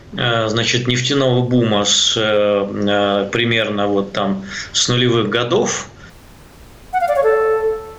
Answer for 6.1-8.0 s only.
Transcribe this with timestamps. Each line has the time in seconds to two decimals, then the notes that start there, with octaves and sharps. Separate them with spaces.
6.93 F#5
7.01 F5
7.08 D5
7.16 C#5
7.24 A4